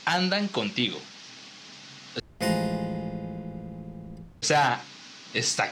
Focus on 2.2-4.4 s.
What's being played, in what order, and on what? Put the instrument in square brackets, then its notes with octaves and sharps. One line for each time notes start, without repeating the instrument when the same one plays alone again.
[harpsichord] A1 F3 G#3 F#5 A#5 C6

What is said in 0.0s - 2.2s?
andan contigo. O